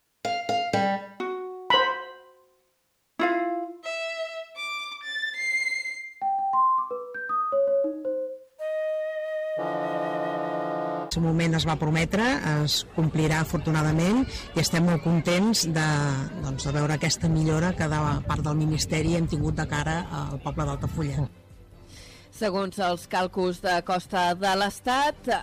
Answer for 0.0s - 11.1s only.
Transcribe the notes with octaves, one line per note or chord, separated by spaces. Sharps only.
F5
F5
G3
F#4
C5 B5
E4 F4 F5
E5
D6
A6
C7
G5
G5
C6
D6
B4
G6
D#6
C#5
C#5
D#4
C5
D#5
D3 E3 F3